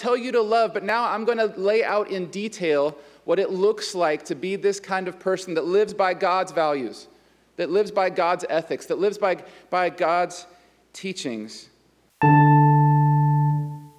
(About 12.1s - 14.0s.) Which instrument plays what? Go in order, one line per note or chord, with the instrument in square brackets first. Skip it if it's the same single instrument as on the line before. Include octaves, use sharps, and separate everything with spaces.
[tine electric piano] D3 A5